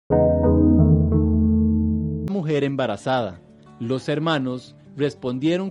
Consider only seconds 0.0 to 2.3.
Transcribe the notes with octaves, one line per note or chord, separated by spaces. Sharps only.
E2 C#3 G#3 B3 D#4
E2 C#3 G#3 B3 D#4
E2 D#3 A3
D#3 A3